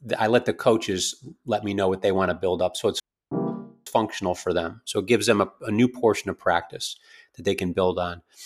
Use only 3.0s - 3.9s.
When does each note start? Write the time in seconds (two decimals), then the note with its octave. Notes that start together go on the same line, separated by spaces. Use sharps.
3.31 C#3 E3 G3 A#3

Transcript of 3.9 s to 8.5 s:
functional for them. So it gives them a, a new portion of practice that they can build on.